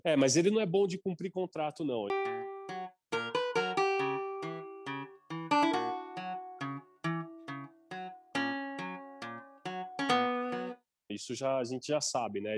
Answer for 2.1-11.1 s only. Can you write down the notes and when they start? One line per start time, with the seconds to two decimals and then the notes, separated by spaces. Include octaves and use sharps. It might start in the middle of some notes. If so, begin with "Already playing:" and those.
Already playing: G4
2.25 A#2
2.69 F#3
3.12 A#2 A#4
3.35 B4
3.55 F#3 A#4
3.77 G4
3.99 C#3
4.42 E3
4.86 C#3
5.30 E3
5.51 D4
5.63 E4
5.73 A#2 F#4
6.17 F#3
6.61 C#3
7.04 E3
7.48 C#3
7.91 F#3
8.35 A#2 C#4
8.79 F#3
9.22 A#2
9.65 F#3
9.99 C#4
10.09 A#2 B3
10.52 F#3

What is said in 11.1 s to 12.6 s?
Isso já a gente já sabe, né?